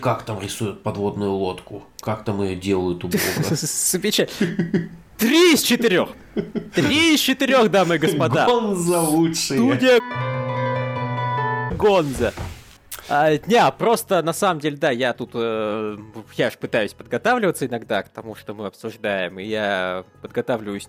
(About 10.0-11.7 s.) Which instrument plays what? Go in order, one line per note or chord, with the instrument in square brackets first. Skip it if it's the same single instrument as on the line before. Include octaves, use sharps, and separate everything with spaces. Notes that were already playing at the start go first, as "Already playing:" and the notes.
Already playing: [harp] B3 B4
B2 D5
C5
B2
B4
B3 C5
B4
B2 D5
B2 B4
B3 B4
B2 A4